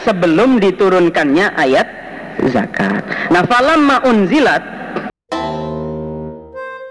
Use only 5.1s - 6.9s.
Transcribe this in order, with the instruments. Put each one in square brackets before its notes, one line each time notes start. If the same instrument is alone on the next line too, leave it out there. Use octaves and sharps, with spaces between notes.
[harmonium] D#2 [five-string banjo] C4 E4 A5 [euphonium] A#4
[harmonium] C5